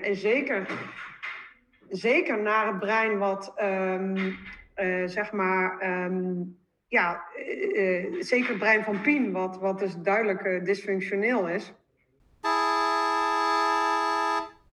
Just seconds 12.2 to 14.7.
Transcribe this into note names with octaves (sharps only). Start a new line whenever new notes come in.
E4 G#4 A5